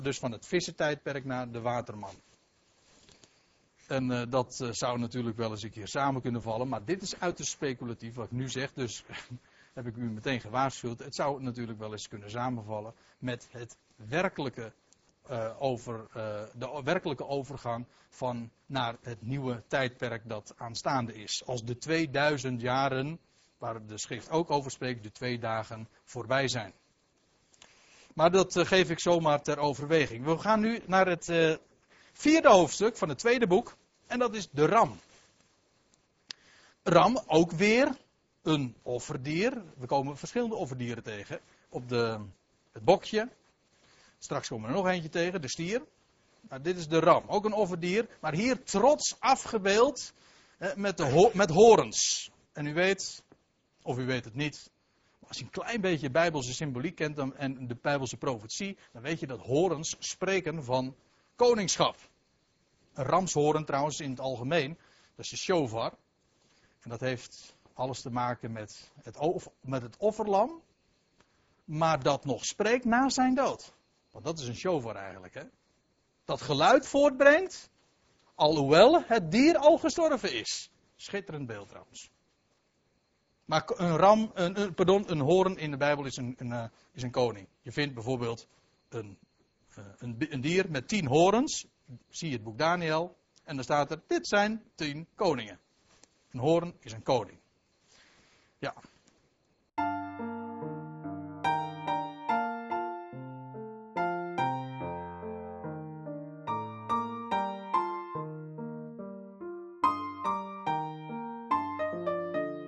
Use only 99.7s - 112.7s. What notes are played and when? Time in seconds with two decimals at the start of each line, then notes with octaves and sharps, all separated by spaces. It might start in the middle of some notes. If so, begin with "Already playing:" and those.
99.78 G2 F5 A5
100.19 A#3
100.62 D#3
101.04 G2
101.44 D#3 G5 A#5
101.86 D4 G5 A#5
102.29 A#3 F5 A5
102.70 F4 F5 A5
103.12 C3
103.54 A3
103.96 F3 F5 A5
104.38 C3 G5 A#5
104.80 F2
105.22 A3
105.64 D#3
106.06 D4
106.47 A2 A#5 D6
106.89 A#3 A#5 D6
107.31 G3 G5 A#5
107.74 F4 A5 C6
108.15 D#3
108.58 A#3
108.99 G3
109.41 F4
109.82 G2 C6 D#6
110.24 G3 A#5 D6
110.67 D#3 G5 A#5
111.09 A#3
111.50 G2 A5 C6
111.79 D#5
111.93 F3
112.06 D5
112.34 D3 D#5